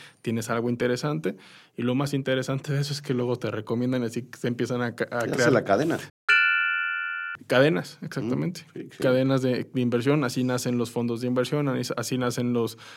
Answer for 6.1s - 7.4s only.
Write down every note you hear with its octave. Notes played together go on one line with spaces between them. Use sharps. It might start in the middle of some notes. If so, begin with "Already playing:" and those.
F6 F#6 A6 D7 E7 F#7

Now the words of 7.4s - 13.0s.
Cadenas, exactamente. Mm, Cadenas de, inversión, así nacen los fondos de inversión, así nacen los,